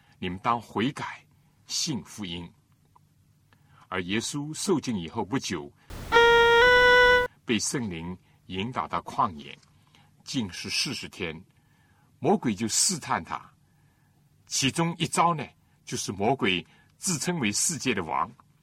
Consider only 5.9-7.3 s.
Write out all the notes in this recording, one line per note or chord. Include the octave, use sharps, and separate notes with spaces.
A#4
B4